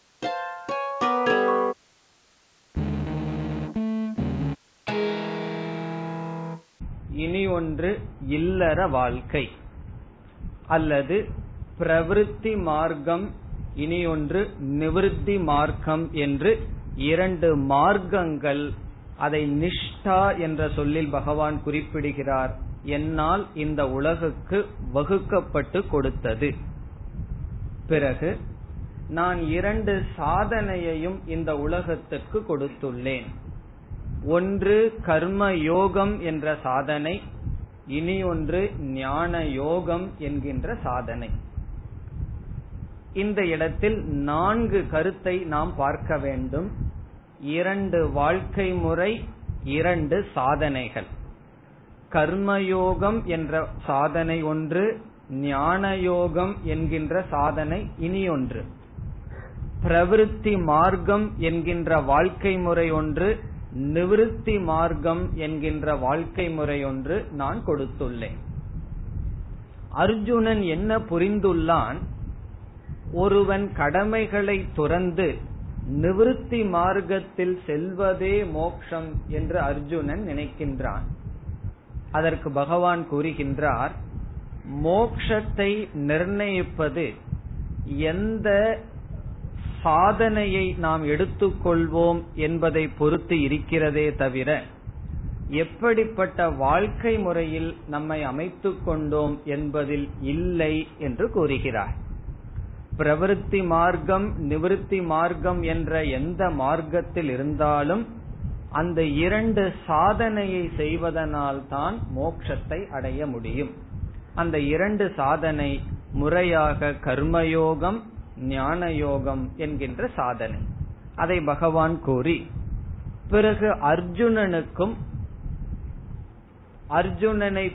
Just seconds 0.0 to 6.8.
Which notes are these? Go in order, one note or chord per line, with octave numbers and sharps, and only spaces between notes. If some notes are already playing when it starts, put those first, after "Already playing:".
C5 F5 A5
C#5 G#5
B3 A#4 B4 D6
G3 B3 A4 G#6 F7
B4 C#6
D#2 D3 G#3
D2 D#3
A3
D#2 C#3 G3 A#3
C#2 D3 C#4
E3 G#3 A#4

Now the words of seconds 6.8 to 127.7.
இனி ஒன்று இல்லற வாழ்க்கை. அல்லது பிரவிற்த்தி மார்க்கம் இனி ஒன்று நிவிருத்தி மார்க்கம் என்று இரண்டு மார்க்கங்கள் அதை நிஷ்டா என்ற சொல்லில் பகவான் குறிப்பிடுகிறார். என்னால் இந்த உலகுக்கு வகுக்கப்பட்டு கொடுத்தது. பிறகு நான் இரண்டு சாதனையையும் இந்த உலகத்துக்கு கொடுத்துள்ளேன். ஒன்று கர்ம யோகம் என்ற சாதனை இனி ஒன்று ஞான யோகம் என்கின்ற சாதனை. இந்த இடத்தில் நான்கு கருத்தை நாம் பார்க்க வேண்டும். இரண்டு வாழ்க்கை முறை இரண்டு சாதனைகள். கர்மயோகம் என்ற சாதனை ஒன்று ஞான யோகம் என்கின்ற சாதனை இனி ஒன்று. பிரவிற்த்தி மார்க்கம் என்கின்ற வாழ்க்கை முறை ஒன்று நிவிருத்தி மார்க்கம் என்கின்ற வாழ்க்கை முறை ஒன்று நான் கொடுத்துள்ளேன். அர்ஜுனன் என்ன புரிந்துள்ளான்? ஒருவன் கடமைகளை துறந்து நிவிருத்தி மார்க்கத்தில் செல்வதே மோக்ஷம் என்று அர்ஜுனன் நினைக்கின்றான். அதற்கு பகவான் கூறுகின்றார் மோக்ஷத்தை நிர்ணயிப்பது எந்த சாதனையை நாம் எடுத்துக்கொள்வோம் என்பதை பொறுத்து இருக்கிறதே தவிர எப்படிப்பட்ட வாழ்க்கை முறையில் நம்மை அமைத்துக் கொண்டோம் என்பதில் இல்லை என்று கூறுகிறார். பிரவருத்தி மார்க்கம் நிவிருத்தி மார்க்கம் என்ற எந்த மார்க்கத்தில் இருந்தாலும் அந்த இரண்டு சாதனையை செய்வதனால் தான் மோட்சத்தை அடைய முடியும். அந்த இரண்டு சாதனை முறையாக கர்மயோகம் ஞான யோகம் என்கின்ற சாதனை. அதை பகவான் கூறி பிறகு அர்ஜுனனுக்கும் அர்ஜுனனை